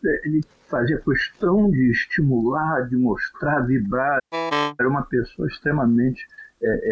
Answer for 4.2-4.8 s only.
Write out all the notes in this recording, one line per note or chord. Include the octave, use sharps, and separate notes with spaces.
E3
D3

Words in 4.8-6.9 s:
era uma pessoa extremamente é,